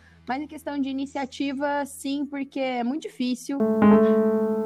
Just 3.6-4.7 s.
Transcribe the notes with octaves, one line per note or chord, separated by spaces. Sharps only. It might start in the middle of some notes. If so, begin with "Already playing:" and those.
Already playing: G#3 A3
G#3
A3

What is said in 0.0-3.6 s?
Mas em questão de iniciativa, sim, porque é muito difícil